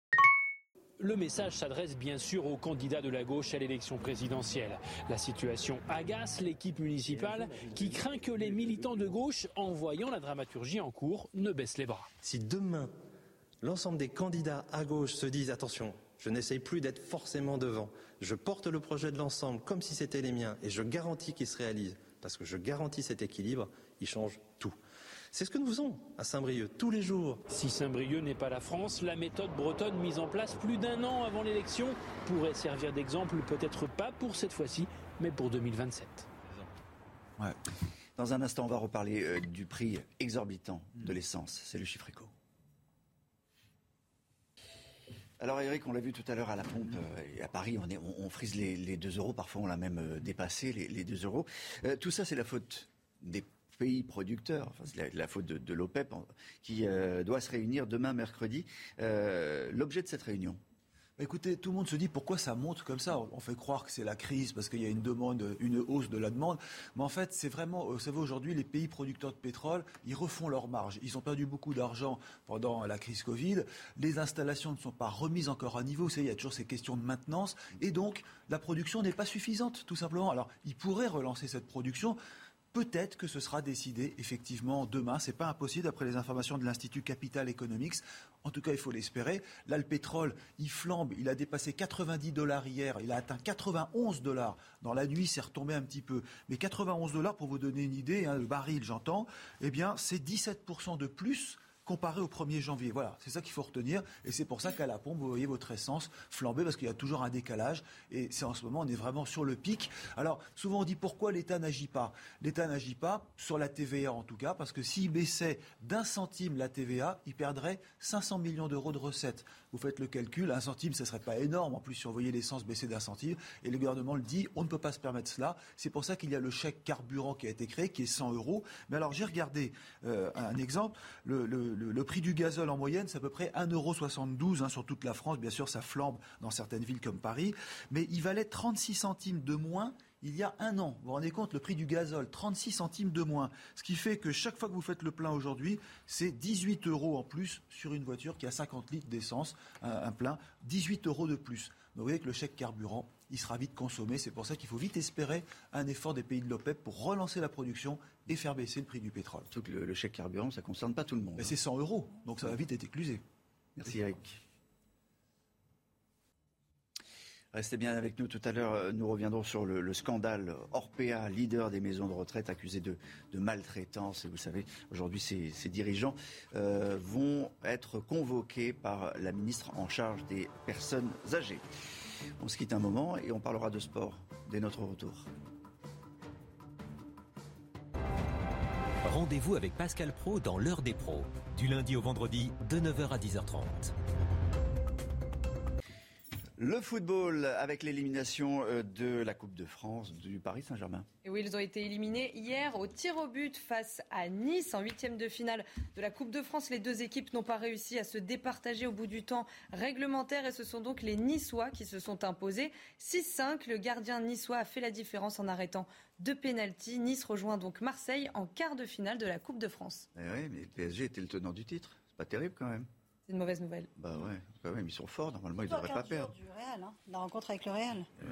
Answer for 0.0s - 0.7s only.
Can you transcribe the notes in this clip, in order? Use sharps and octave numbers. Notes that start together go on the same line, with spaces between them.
A#6
C#6
C#7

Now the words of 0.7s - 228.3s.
Le message s'adresse bien sûr aux candidats de la gauche à l'élection présidentielle. La situation agace l'équipe municipale qui craint que les militants de gauche, en voyant la dramaturgie en cours, ne baissent les bras. Si demain, l'ensemble des candidats à gauche se disent attention, je n'essaye plus d'être forcément devant, je porte le projet de l'ensemble comme si c'était les miens et je garantis qu'il se réalise, parce que je garantis cet équilibre, il change tout. C'est ce que nous faisons à Saint-Brieuc tous les jours. Si Saint-Brieuc n'est pas la France, la méthode bretonne mise en place plus d'un an avant l'élection pourrait servir d'exemple, peut-être pas pour cette fois-ci, mais pour 2027. Dans un instant, on va reparler euh, du prix exorbitant de l'essence. C'est le chiffre éco. Alors Eric, on l'a vu tout à l'heure à la pompe, euh, et à Paris, on, est, on, frise les, 2 euros, parfois on l'a même euh, dépassé, les, 2 euros. tout ça, c'est la faute des pays producteurs, c'est la, faute de, l'OPEP, qui euh, doit se réunir demain mercredi. Euh, l'objet de cette réunion Écoutez, tout le monde se dit pourquoi ça monte comme ça? On fait croire que c'est la crise parce qu'il y a une demande, une hausse de la demande. Mais en fait, c'est vraiment, vous savez, aujourd'hui, les pays producteurs de pétrole, ils refont leur marge. Ils ont perdu beaucoup d'argent pendant la crise Covid. Les installations ne sont pas remises encore à niveau. Vous savez, il y a toujours ces questions de maintenance. Et donc, la production n'est pas suffisante, tout simplement. Alors, ils pourraient relancer cette production. Peut-être que ce sera décidé effectivement demain. C'est pas impossible d'après les informations de l'Institut Capital Economics. En tout cas, il faut l'espérer. Là, le pétrole, il flambe. Il a dépassé 90 dollars hier. Il a atteint 91 dollars. Dans la nuit, c'est retombé un petit peu. Mais 91 dollars, pour vous donner une idée, hein, le baril, j'entends, eh bien, c'est 17% de plus comparé au 1er janvier. Voilà, c'est ça qu'il faut retenir. Et c'est pour ça qu'à la pompe, vous voyez votre essence flamber parce qu'il y a toujours un décalage. Et c'est en ce moment, on est vraiment sur le pic. Alors, souvent on dit pourquoi l'État n'agit pas? L'État n'agit pas, sur la TVA en tout cas, parce que s'il baissait d'un centime la TVA, il perdrait 500 millions d'euros de recettes. Vous faites le calcul, un centime, ce ne serait pas énorme. En plus, si on voyait l'essence baisser d'un centime, et le gouvernement le dit, on ne peut pas se permettre cela. C'est pour ça qu'il y a le chèque carburant qui a été créé, qui est 100 euros. Mais alors, j'ai regardé euh, un exemple. le le, prix du gazole en moyenne, c'est à peu près 1,72€ hein, sur toute la France. Bien sûr, ça flambe dans certaines villes comme Paris. Mais il valait 36 centimes de moins il y a un an. Vous vous rendez compte, le prix du gazole, 36 centimes de moins. Ce qui fait que chaque fois que vous faites le plein aujourd'hui, c'est 18 euros en plus sur une voiture qui a 50 litres d'essence, un, plein, 18 euros de plus. Donc vous voyez que le chèque carburant, il sera vite consommé. C'est pour ça qu'il faut vite espérer un effort des pays de l'OPEP pour relancer la production et faire baisser le prix du pétrole. Surtout que le, chèque carburant, ça ne concerne pas tout le monde. Mais c'est 100 euros, donc ça va vite être éclusé. Merci Eric. Restez bien avec nous tout à l'heure. Euh, nous reviendrons sur le, scandale Orpea, leader des maisons de retraite accusé de, maltraitance. Et vous savez, aujourd'hui, ces, dirigeants euh, vont être convoqués par la ministre en charge des personnes âgées. On se quitte un moment et on parlera de sport dès notre retour. Rendez-vous avec Pascal Pro dans l'heure des pros, du lundi au vendredi de 9h à 10h30. Le football avec l'élimination euh, de la Coupe de France du Paris Saint-Germain. Et oui, ils ont été éliminés hier au tir au but face à Nice en huitième de finale de la Coupe de France. Les deux équipes n'ont pas réussi à se départager au bout du temps réglementaire et ce sont donc les Niçois qui se sont imposés. 6-5, le gardien niçois a fait la différence en arrêtant deux pénalties. Nice rejoint donc Marseille en quart de finale de la Coupe de France. Eh oui, mais le PSG était le tenant du titre? C'est pas terrible quand même. C'est une mauvaise nouvelle. Bah ouais, quand même, ils sont forts. Normalement, ils ne devraient pas perdre. du Real, hein, la rencontre avec le Real.